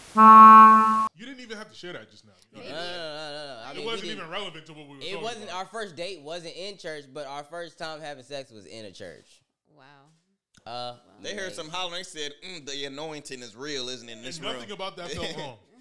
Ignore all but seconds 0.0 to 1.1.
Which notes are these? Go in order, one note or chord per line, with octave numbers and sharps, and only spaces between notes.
A3